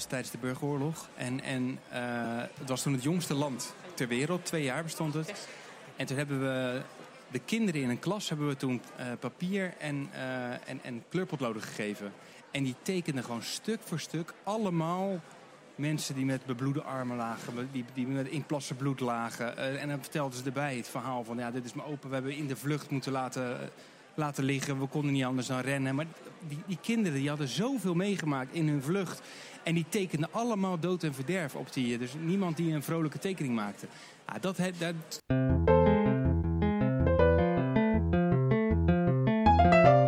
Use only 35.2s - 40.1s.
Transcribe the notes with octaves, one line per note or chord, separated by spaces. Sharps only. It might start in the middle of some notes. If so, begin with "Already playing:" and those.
C3
E2
E2 A4 C5
G#3
C3
E2
E2
G#3
C3
E2
C5
E2 B4 D5
F3
C3
A3
E2
F3
C3
A3
E2
F3
C3
A3
E2 G#5
F5
F3
E5
C3 D5 F5